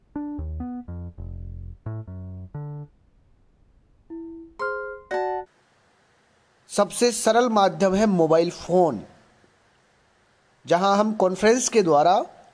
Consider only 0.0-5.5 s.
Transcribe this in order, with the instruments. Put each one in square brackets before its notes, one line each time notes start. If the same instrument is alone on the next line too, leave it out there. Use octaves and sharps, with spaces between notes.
[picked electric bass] D4
D#2
B3
F2
F1
A2
F#2
D3
[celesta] E4
[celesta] G#4 C5 F6 [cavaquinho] C6
[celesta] F#4 D5 A#6 [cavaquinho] F#5 A5